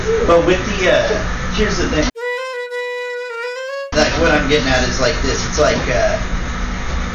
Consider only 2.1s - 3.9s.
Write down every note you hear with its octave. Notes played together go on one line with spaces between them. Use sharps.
A#4
B4
C5
B4
B4
A#4
B4
C5
C#5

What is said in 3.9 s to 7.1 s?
Like what I'm getting at is like this. It's like uh,